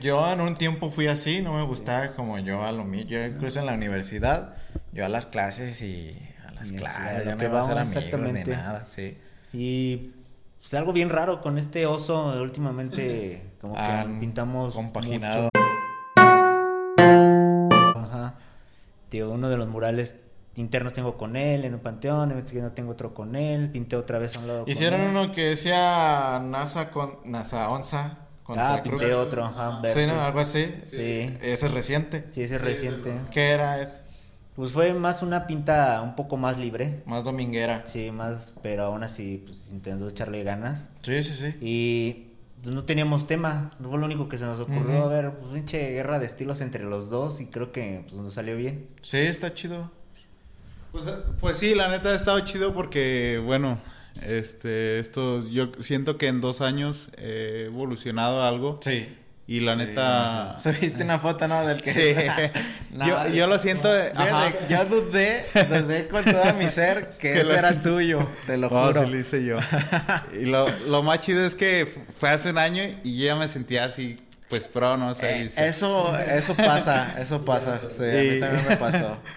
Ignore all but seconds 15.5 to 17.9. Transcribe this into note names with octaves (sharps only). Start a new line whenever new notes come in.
C5
F#4
F3
D5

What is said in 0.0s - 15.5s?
yo en un tiempo fui así, no me gustaba como yo a lo mío. Yo incluso en la universidad, yo a las clases y a las clases, ya no iba a hacer amigos ni nada, sí. Y pues algo bien raro con este oso, últimamente como que pintamos compaginado.